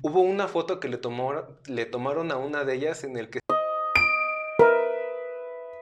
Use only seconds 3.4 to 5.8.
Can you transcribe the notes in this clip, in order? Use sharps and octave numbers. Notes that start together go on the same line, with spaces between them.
D#5
D7
A#4 B4 E5